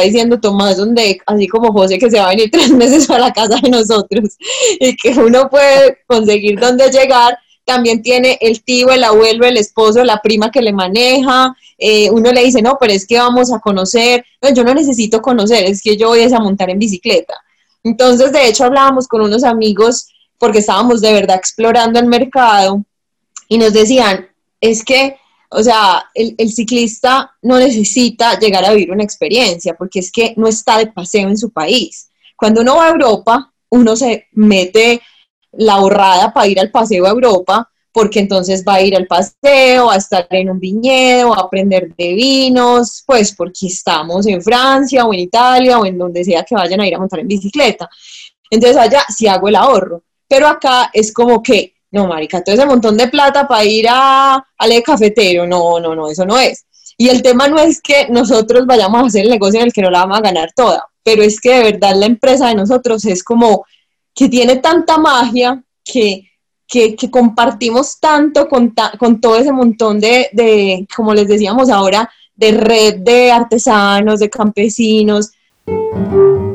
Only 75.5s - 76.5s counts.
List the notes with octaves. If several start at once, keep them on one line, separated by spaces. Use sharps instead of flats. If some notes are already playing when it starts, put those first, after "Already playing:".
A4
A2 G#3
C#3 G4
G#2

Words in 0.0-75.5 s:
diciendo Tomás, donde así como José que se va a venir tres meses para la casa de nosotros y que uno puede conseguir dónde llegar, también tiene el tío, el abuelo, el esposo, la prima que le maneja. Eh, uno le dice, no, pero es que vamos a conocer. No, yo no necesito conocer, es que yo voy a montar en bicicleta. Entonces, de hecho, hablábamos con unos amigos porque estábamos de verdad explorando el mercado y nos decían, es que, o sea, el, ciclista no necesita llegar a vivir una experiencia, porque es que no está de paseo en su país. Cuando uno va a Europa, uno se mete la ahorrada para ir al paseo a Europa, porque entonces va a ir al paseo, a estar en un viñedo, a aprender de vinos, pues porque estamos en Francia o en Italia o en donde sea que vayan a ir a montar en bicicleta. Entonces allá sí hago el ahorro, pero acá es como que no, marica, todo ese montón de plata para ir a, al cafetero, no, no, no, eso no es. Y el tema no es que nosotros vayamos a hacer el negocio en el que no la vamos a ganar toda, pero es que de verdad la empresa de nosotros es como que tiene tanta magia que, que, compartimos tanto con, con, todo ese montón de, de, como les decíamos ahora, de red de artesanos, de campesinos,